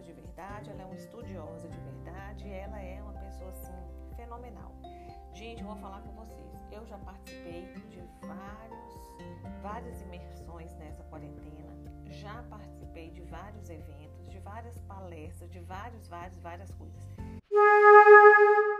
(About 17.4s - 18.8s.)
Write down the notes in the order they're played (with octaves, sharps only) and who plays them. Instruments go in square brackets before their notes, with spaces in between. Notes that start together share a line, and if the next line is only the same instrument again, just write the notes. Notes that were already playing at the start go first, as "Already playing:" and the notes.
[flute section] G#4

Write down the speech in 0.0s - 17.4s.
de verdade, ela é uma estudiosa de verdade, ela é uma pessoa assim fenomenal. Gente, vou falar com vocês. Eu já participei de vários, várias imersões nessa quarentena. Já participei de vários eventos, de várias palestras, de vários, vários, várias coisas.